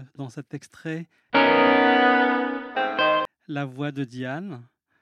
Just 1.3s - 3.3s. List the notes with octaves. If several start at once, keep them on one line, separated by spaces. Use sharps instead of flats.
B3 C#4 D#4 A#4
G#2 A3 C4
D#3 C5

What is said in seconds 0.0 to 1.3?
dans cet extrait